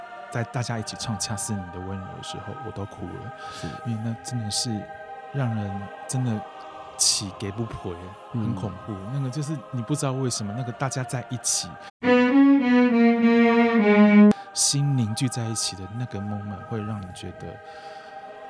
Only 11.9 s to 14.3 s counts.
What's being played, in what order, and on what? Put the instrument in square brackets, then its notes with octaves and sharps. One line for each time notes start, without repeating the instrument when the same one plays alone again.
[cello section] B3
C#4
B3
A#3
A#3
G#3